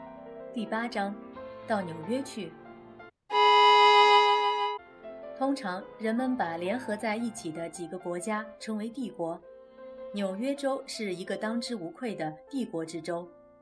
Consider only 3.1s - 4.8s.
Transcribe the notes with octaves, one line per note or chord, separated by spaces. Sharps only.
G#4 B5